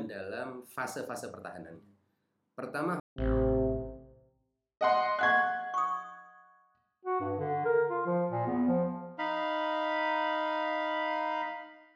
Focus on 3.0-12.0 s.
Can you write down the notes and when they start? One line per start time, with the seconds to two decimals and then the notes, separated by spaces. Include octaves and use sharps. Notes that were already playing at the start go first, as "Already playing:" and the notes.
3.18 A1 C3
4.81 D#5 F#5 C6
5.19 D#5 F#5 C#6 F#6 G#6
5.74 C#6 D#6
7.05 F#4
7.21 G2
7.39 D3
7.65 A#4
7.90 F4
8.06 F3
8.31 A#2
8.47 E2
8.68 F3
9.19 D#4 F5 B5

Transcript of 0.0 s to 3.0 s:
dalam fase-fase pertahanannya. Pertama